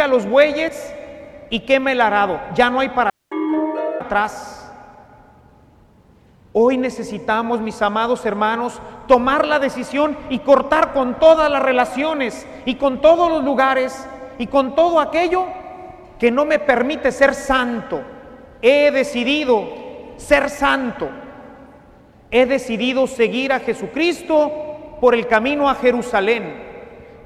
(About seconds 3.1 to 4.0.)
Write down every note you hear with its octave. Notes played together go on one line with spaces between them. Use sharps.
D#4 F4 G4 D6
E4 G#4 D#5
A#4 C5 D#5 E5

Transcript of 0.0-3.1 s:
a los bueyes y quema el arado, ya no hay para